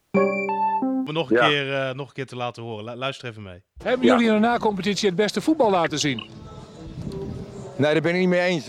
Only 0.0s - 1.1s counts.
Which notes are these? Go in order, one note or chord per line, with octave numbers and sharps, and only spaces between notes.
G3 C#5 D7
A5
C4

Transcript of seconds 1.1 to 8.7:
het nog een, ja. keer, uh, nog een keer te laten horen. Luister even mee. Hebben jullie in de na-competitie het beste voetbal laten zien? Nee, daar ben ik niet mee eens.